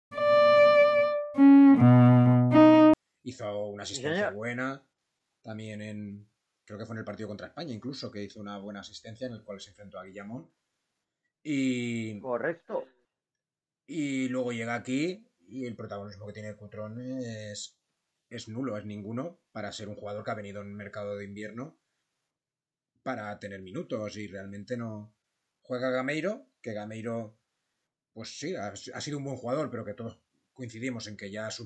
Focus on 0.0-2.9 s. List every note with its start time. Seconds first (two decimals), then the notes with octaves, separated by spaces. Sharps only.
0.17 D5
1.37 C#4
1.78 B2
2.53 D#4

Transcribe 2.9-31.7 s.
Hizo una asistencia buena. También en. Creo que fue en el partido contra España, incluso, que hizo una buena asistencia en el cual se enfrentó a Guillamón. Y. Correcto. Y luego llega aquí y el protagonismo que tiene Cutrón es, es nulo, es ninguno para ser un jugador que ha venido en el mercado de invierno para tener minutos y realmente no. Juega Gameiro, que Gameiro, pues sí, ha, sido un buen jugador, pero que todos coincidimos en que ya sus